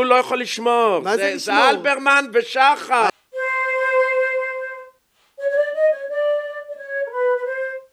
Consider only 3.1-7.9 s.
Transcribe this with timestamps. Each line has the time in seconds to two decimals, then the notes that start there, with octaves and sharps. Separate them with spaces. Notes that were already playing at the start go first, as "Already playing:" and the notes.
3.32 C5
5.39 C#5
5.49 C#5
5.56 D5
5.73 D#5
5.91 C#5
6.07 D5
6.68 D5
6.76 C#5
7.06 A#4
7.10 B4
7.36 B4
7.45 C5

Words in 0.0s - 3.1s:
לא יכול לשמור. מה זה זה, לשמור? זה אלברמן ושחר.